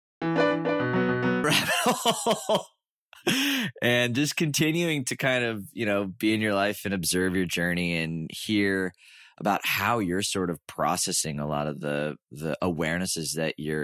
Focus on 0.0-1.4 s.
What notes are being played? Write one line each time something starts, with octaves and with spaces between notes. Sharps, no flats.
E3
D4 B4 D5
E3
D4 B4 D5
B2
F#3 B3
B2
F#3 B3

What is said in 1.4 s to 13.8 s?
rabbit hole and just continuing to kind of, you know, be in your life and observe your journey and hear about how you're sort of processing a lot of the the awarenesses that you're